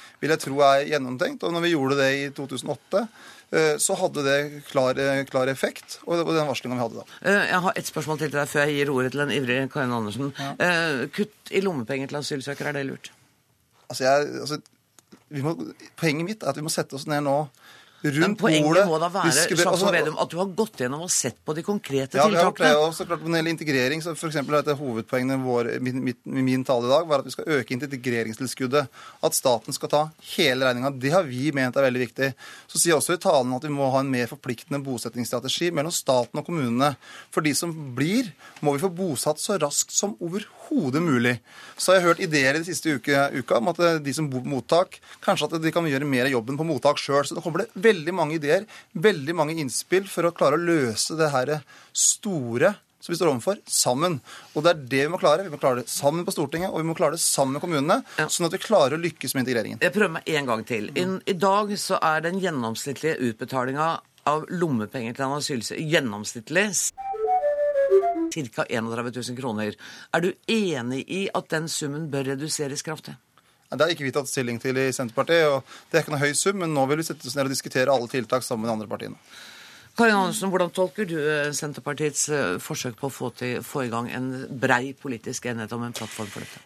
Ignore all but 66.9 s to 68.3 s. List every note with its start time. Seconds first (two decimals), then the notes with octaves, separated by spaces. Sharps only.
66.98 G5
67.13 A4
67.26 F#5
67.41 D5
67.57 D5
67.74 C#5
67.90 G4
68.02 F5
68.15 E4